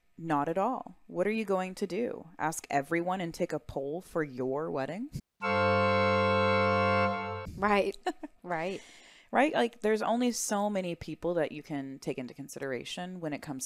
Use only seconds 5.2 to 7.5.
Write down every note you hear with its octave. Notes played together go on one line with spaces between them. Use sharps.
G2 A4 C5 F5 C#6 E6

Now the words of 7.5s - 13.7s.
Right. right. right? Like there's only so many people that you can take into consideration when it comes